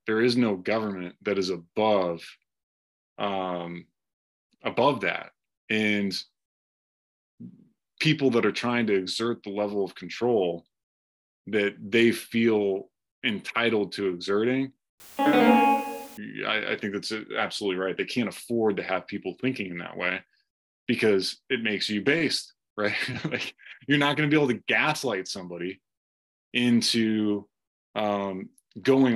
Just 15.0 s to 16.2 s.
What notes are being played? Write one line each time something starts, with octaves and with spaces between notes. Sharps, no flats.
C#4
D3
B3
A#3
C#4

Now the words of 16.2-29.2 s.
I, I, think that's absolutely right. They can't afford to have people thinking in that way because it makes you based right? Like you're not going to be able to gaslight somebody into um, going